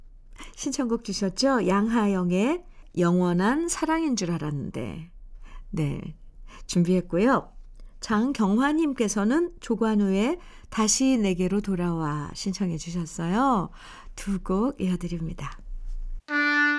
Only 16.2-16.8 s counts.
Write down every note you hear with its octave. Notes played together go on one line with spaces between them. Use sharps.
D4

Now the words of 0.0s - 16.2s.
신청곡 주셨죠? 양하영의 영원한 사랑인 줄 알았는데. 네. 준비했고요. 장경화님께서는 조관우의 다시 내게로 돌아와 신청해 주셨어요. 두 곡 이어드립니다.